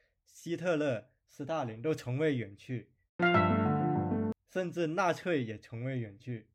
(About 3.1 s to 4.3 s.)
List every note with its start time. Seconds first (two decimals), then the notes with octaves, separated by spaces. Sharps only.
3.19 F3 F5
3.34 G2 E5
3.50 A3
3.65 D3
3.81 F3
3.96 G2
4.11 A3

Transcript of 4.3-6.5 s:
甚至纳粹也从未远去。